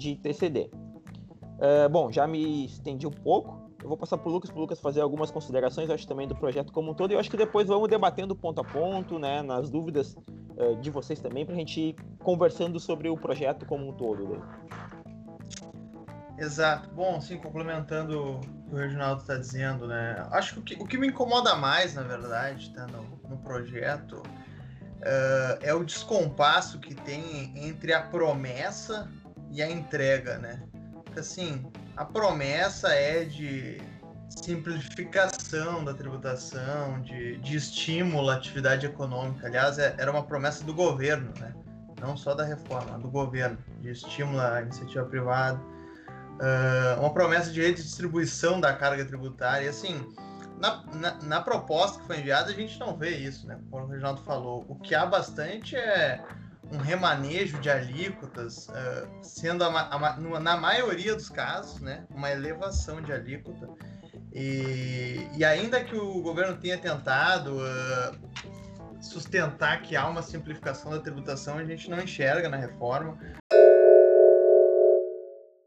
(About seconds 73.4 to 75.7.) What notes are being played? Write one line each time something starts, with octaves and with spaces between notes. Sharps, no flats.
F#4 G#4 A4 C#5 D#5 E5